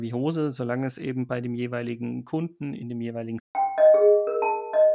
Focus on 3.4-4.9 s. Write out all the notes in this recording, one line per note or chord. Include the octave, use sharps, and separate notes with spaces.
G5
D#5
G#4
A#4
A5
D#5